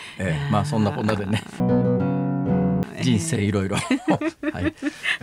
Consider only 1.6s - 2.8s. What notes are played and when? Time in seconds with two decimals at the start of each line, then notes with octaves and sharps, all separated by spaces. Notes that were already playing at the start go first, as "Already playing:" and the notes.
Already playing: B2 F#3
1.69 B3
1.84 B3
2.00 C#3 C#4
2.46 E2 C#3 F#3